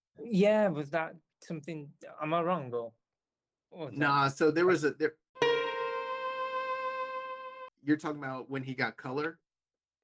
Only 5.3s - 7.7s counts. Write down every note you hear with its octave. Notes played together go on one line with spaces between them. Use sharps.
A#4 C5